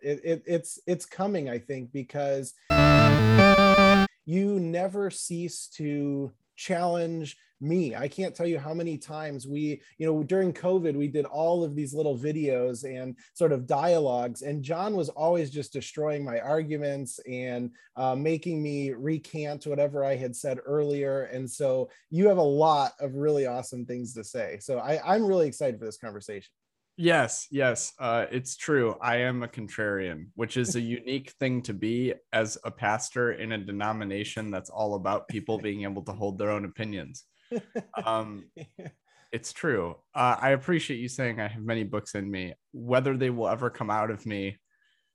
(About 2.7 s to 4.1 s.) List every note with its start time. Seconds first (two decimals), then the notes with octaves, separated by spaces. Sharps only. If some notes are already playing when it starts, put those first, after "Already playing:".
Already playing: D2 E5
2.78 D3
2.98 A2
3.18 A2
3.38 G3 D5
3.58 G3
3.78 G3